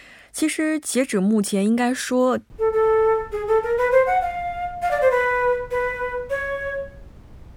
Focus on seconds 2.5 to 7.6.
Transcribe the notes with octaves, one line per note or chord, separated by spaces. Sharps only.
A4
A4
G#4
A4
A#4
B4
C5
F#5
F5
F5
D5
C5
B4
B4
C#5